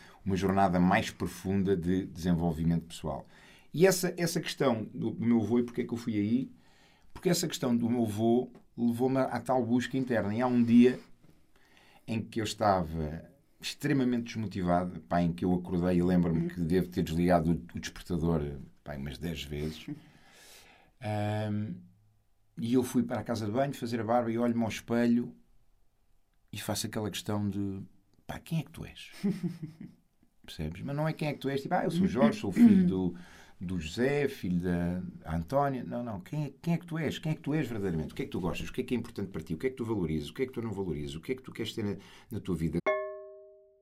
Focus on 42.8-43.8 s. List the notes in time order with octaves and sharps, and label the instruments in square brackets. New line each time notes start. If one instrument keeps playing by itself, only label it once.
[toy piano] G4 D#5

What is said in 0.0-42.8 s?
uma jornada mais profunda de desenvolvimento pessoal. E essa, essa questão do, do meu avô, e porque é que eu fui aí? Porque essa questão do meu avô levou-me à tal busca interna. E há um dia em que eu estava extremamente desmotivado, pá, em que eu acordei e lembro-me que devo ter desligado o, o despertador pá, umas 10 vezes. Um, E eu fui para a casa de banho fazer a barba e olho-me ao espelho e faço aquela questão de pá, quem é que tu és? Percebes? Mas não é quem é que tu és, tipo, ah, eu sou Jorge, sou filho do, do José, filho da Antónia. Não, não. Quem é, quem é que tu és? Quem é que tu és verdadeiramente? O que é que tu gostas? O que é que é importante para ti? O que é que tu valorizas? O que é que tu não valorizas? O que é que tu queres ter na, na tua vida?